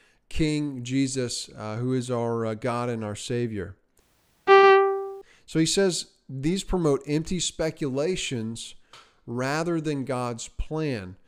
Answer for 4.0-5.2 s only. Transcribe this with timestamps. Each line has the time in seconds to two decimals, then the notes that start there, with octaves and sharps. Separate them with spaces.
4.48 G4